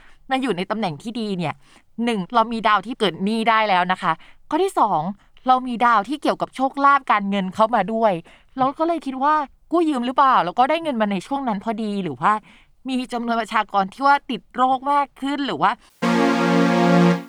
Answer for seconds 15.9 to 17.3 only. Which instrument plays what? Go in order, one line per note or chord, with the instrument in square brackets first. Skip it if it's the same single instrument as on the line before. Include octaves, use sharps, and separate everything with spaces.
[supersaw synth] F3 A#3 C#4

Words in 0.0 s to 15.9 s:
มาอยู่ในตำแหน่งที่ดีเนี่ยหนึ่งเรามีดาวที่เกิดหนี้ได้แล้วนะคะข้อที่สองเรามีดาวที่เกี่ยวกับโชคลาภการเงินเข้ามาด้วยเราก็เลยคิดว่ากู้ยืมหรือเปล่า แล้วก็ได้เงินมาในช่วงนั้นพอดีหรือว่ามีจำนวนประชากรที่ว่าติดโรคมากขึ้น หรือว่า